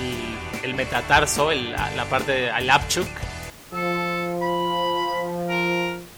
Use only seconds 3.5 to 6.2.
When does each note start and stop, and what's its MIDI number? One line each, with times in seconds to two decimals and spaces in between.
3.73 6.07 53
3.73 4.32 69
4.42 5.28 83
5.49 5.93 70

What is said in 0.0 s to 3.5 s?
el, metatarso, la parte del Apchuk.